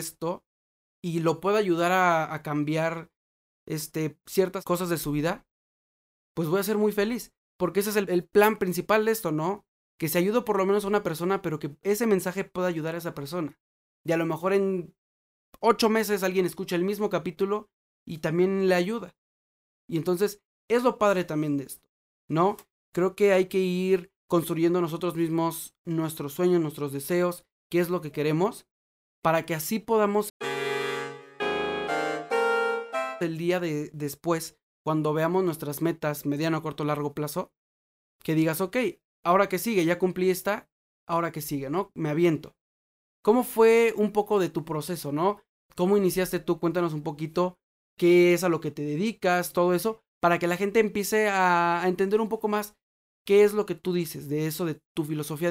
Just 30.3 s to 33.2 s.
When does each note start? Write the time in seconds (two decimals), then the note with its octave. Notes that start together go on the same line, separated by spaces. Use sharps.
30.41 C#3 A#3 G4 G#4
31.40 D#2 F#3 A3 C4 G#4
31.87 D#3 C4 D4 A4 F5
32.31 A3 C4 A#4
32.93 C4 E5